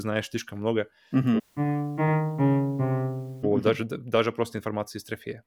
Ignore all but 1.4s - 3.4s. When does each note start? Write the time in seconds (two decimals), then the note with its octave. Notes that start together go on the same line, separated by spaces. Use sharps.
1.57 D3
1.98 D#3
2.39 C#3
2.79 C3